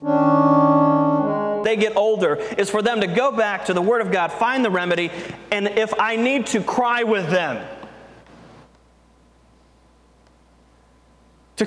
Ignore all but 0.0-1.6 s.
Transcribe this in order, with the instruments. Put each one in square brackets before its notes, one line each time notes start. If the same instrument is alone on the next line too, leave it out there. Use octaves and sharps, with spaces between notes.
[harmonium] D#3 C#4 D4
G#3